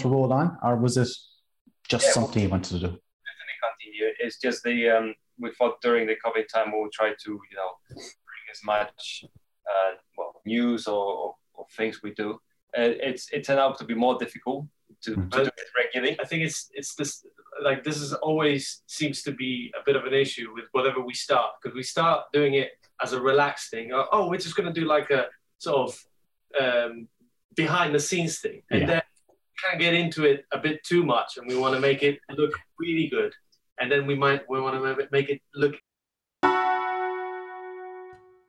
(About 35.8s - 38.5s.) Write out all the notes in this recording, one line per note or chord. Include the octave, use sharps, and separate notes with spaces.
F#4 F#5 A5 B5 C#6 E6